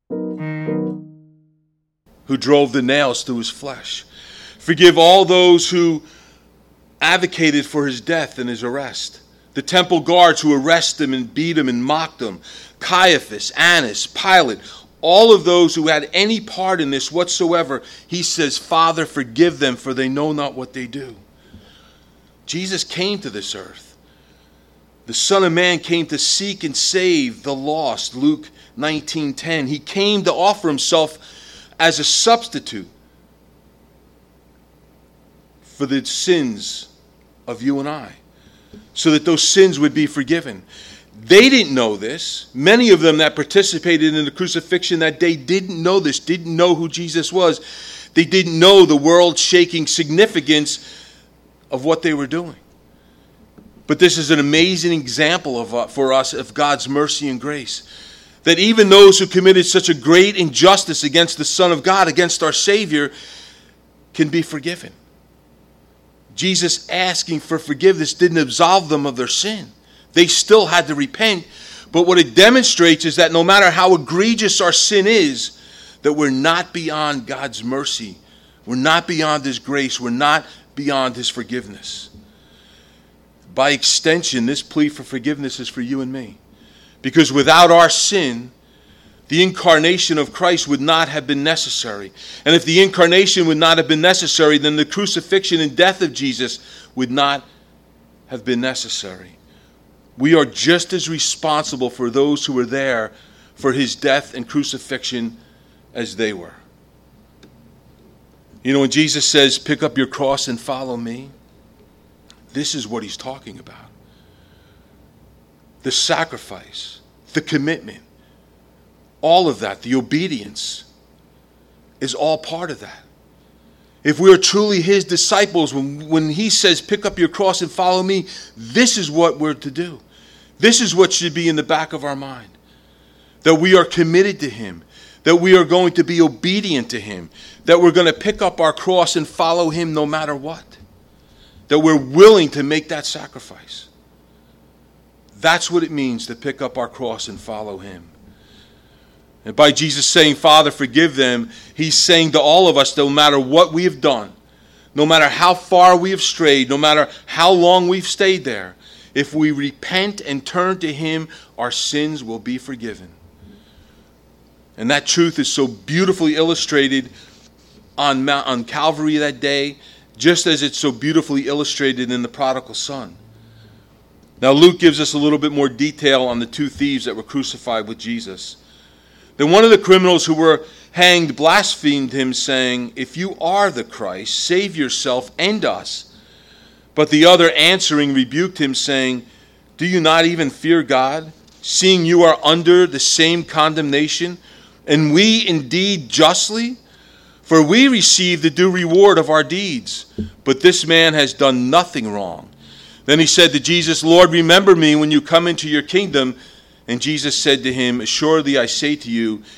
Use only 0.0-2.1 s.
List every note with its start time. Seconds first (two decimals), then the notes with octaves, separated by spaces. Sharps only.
0.10 F#3 B3 D#4 A#4
0.38 D#3
0.66 F#3 B3 D#4 A#4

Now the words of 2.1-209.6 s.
who drove the nails through his flesh. Forgive all those who advocated for his death and his arrest. The temple guards who arrested him and beat him and mocked him. Caiaphas, Annas, Pilate, all of those who had any part in this whatsoever, he says, Father, forgive them, for they know not what they do. Jesus came to this earth the Son of Man came to seek and save the lost. Luke 19:10. He came to offer himself as a substitute for the sins of you and I, so that those sins would be forgiven. They didn't know this. Many of them that participated in the crucifixion that day didn't know this, didn't know who Jesus was. They didn't know the world shaking significance of what they were doing. But this is an amazing example of, uh, for us of God's mercy and grace. That even those who committed such a great injustice against the Son of God, against our Savior, can be forgiven. Jesus asking for forgiveness didn't absolve them of their sin. They still had to repent. But what it demonstrates is that no matter how egregious our sin is, that we're not beyond God's mercy. We're not beyond His grace. We're not beyond His forgiveness. By extension, this plea for forgiveness is for you and me. Because without our sin, the incarnation of Christ would not have been necessary. And if the incarnation would not have been necessary, then the crucifixion and death of Jesus would not have been necessary. We are just as responsible for those who were there for his death and crucifixion as they were. You know, when Jesus says, Pick up your cross and follow me, this is what he's talking about the sacrifice, the commitment, all of that, the obedience is all part of that. If we are truly his disciples, when, when he says, Pick up your cross and follow me, this is what we're to do. This is what should be in the back of our mind that we are committed to him, that we are going to be obedient to him, that we're going to pick up our cross and follow him no matter what that we're willing to make that sacrifice. That's what it means to pick up our cross and follow Him. And by Jesus saying, Father, forgive them, He's saying to all of us, no matter what we have done, no matter how far we have strayed, no matter how long we've stayed there, if we repent and turn to Him, our sins will be forgiven. And that truth is so beautifully illustrated on, Mount, on Calvary that day just as it's so beautifully illustrated in the prodigal son. Now, Luke gives us a little bit more detail on the two thieves that were crucified with Jesus. Then one of the criminals who were hanged blasphemed him, saying, If you are the Christ, save yourself and us. But the other answering rebuked him, saying, Do you not even fear God, seeing you are under the same condemnation, and we indeed justly? For we receive the due reward of our deeds, but this man has done nothing wrong. Then he said to Jesus, Lord, remember me when you come into your kingdom. And Jesus said to him, Assuredly I say to you,